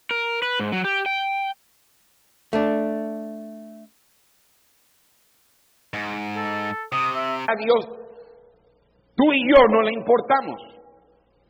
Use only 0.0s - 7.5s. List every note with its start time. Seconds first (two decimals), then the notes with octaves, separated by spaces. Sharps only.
0.11 A#4
0.42 B4
0.59 G#2
0.72 F#3
0.84 G4
1.06 G5
2.53 A3 D4
5.94 G#2
6.36 A4
6.92 C3 D#6
7.15 E5